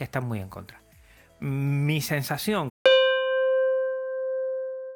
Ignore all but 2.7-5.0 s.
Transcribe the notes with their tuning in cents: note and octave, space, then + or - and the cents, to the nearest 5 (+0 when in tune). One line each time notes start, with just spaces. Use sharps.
C5 +0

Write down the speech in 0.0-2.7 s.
están muy en contra. Mi sensación,